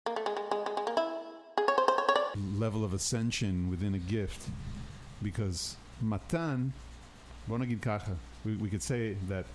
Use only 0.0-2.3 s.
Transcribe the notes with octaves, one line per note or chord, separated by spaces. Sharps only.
A#3
A3
G#3
G#3
G#3
G#3
G#3
A#3
E4
G#4
C#5
C5
C5
C#5
C#5
D5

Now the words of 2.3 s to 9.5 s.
level of ascension within a gift, because matan, bוא נגיד ככה, we, we could say that